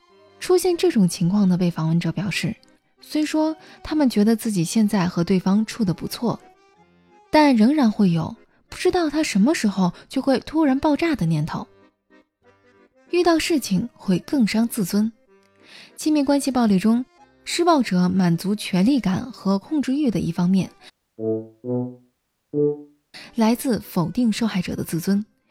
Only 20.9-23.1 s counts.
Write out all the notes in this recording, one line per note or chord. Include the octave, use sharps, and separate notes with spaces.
A2
B2
D3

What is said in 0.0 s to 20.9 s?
出现这种情况的被访问者表示，虽说他们觉得自己现在和对方处得不错，但仍然会有不知道他什么时候就会突然爆炸的念头。遇到事情会更伤自尊。亲密关系暴力中。施暴者满足权力感和控制欲的一方面，